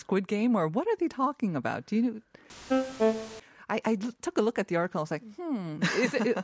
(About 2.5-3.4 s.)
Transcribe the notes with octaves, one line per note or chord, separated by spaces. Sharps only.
C4
A3